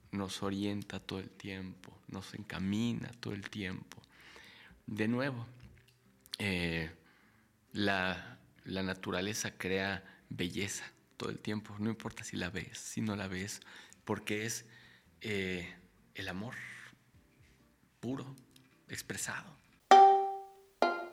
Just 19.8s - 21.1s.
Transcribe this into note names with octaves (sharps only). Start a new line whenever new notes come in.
G4
F4